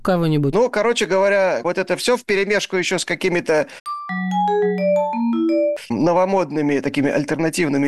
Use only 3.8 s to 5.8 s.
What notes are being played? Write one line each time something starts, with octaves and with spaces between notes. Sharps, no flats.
D6
F#3
G#5
G#4
F#3
D5
A5
A#3
E4
D5